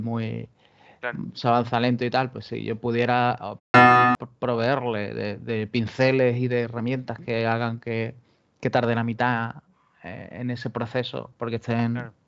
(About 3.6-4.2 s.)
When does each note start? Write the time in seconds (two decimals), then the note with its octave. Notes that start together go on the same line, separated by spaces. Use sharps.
3.74 B2